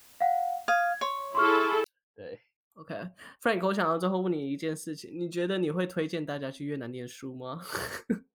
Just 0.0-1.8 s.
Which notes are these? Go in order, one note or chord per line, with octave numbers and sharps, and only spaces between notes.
F5 F#5
F5 D#6 G#6
C#5 C6
E4 G#4 A4 C6 C#6 F6